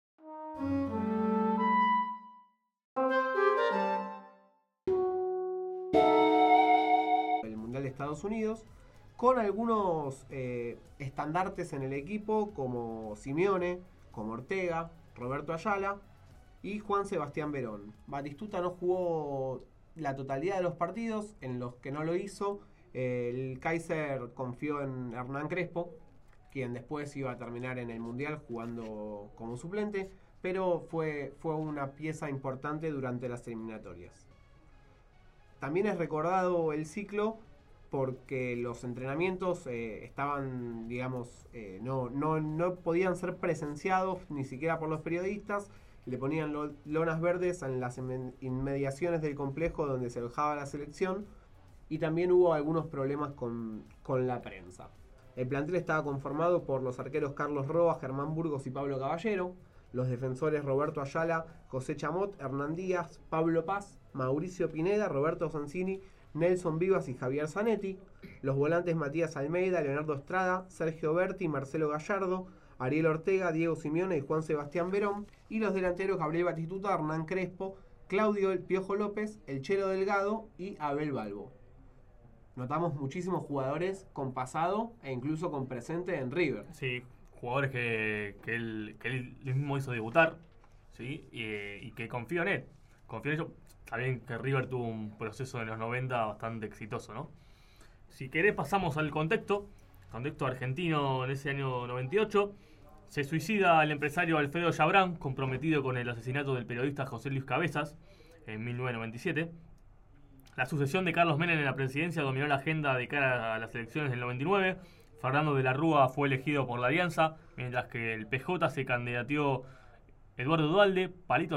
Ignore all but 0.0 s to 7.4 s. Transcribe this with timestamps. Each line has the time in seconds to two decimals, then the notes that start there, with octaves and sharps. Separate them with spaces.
0.21 D#4
0.57 F#2 C#4
0.91 G3 A3 A4
1.58 B5
2.96 C4
3.09 C5
3.34 G4 G#4
3.56 A#4 D5
3.72 G3 A5
4.87 F#4
5.94 D#4 A4 E5 F#5